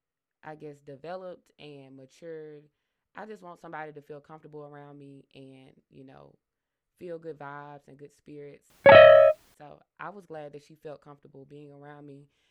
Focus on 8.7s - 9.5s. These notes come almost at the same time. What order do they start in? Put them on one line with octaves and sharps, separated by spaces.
C#5 A5 E5 D#5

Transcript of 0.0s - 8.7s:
I guess, developed and matured, I just want somebody to feel comfortable around me and, you know, feel good vibes and good spirits.